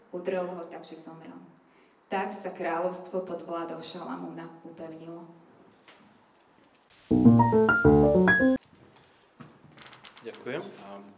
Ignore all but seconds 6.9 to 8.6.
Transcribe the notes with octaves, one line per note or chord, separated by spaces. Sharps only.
B1
A#2
A#5
A3
F6
D2
D5
F#3
G#6
C4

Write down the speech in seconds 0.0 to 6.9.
udrel ho, takže zomrel. Tak sa kráľovstvo pod vládou Šalamúna upevnilo.